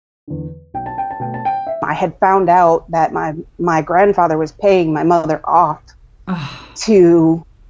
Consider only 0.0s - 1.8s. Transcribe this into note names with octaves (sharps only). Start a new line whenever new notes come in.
E2 D3
B1 G5
A5
G5
A5
B2 A3 G5
A5
G5
E5